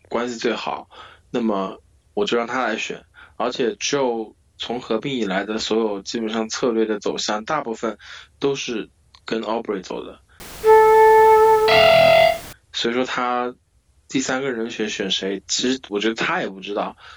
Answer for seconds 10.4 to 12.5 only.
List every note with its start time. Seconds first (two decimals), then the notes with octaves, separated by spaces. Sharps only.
10.64 A4
11.69 E5 F5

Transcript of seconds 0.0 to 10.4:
关系最好，那么我就让他来选。而且就从合并以来的所有基本上策略的走向，大部分都是 跟 Aubrey 走的。